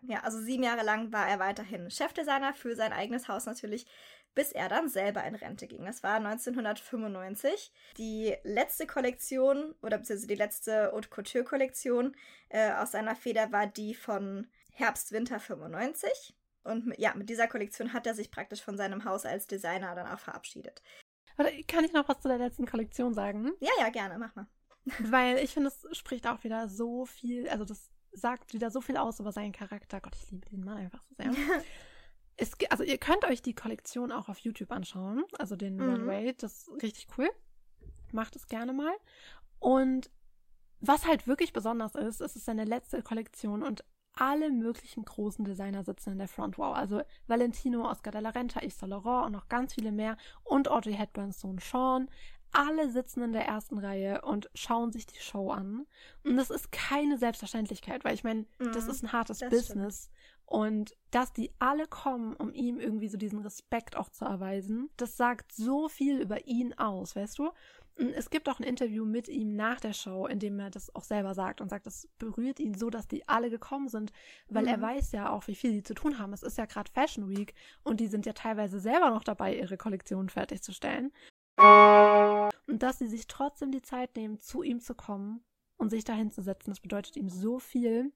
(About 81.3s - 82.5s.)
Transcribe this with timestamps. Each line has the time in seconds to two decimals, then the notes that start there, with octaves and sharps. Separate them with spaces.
81.59 G#3 C#6